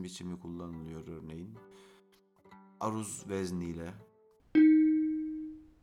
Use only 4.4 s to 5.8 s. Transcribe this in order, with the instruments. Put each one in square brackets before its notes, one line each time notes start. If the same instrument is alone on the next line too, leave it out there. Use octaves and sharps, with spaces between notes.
[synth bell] D#4